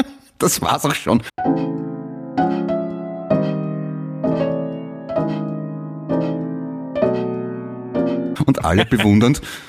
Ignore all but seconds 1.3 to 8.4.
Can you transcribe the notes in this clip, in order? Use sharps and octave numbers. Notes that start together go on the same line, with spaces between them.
F#5
C#3 E3 A3 C4 E4 G5
F3 G#3 C#4 F#5
E5
D#3 G3 C4 D#5
C3 E3 A3 D#5
D5
C#5
D5
E5
D#3 G#3 C#4 E4 D#5
C3 E3 A3 C4 D#4 D5
D5
B2 F#3 A3 D#5
C3 F3 A#3 C#4 D5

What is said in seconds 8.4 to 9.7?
Und alle bewundernd.